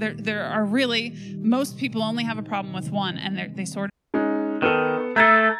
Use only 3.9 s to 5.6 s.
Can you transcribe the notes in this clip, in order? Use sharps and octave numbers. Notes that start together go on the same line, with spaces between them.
G#3 C#4 D#4
D#3 B3 A4
A3 A4 A#5 G#6 A6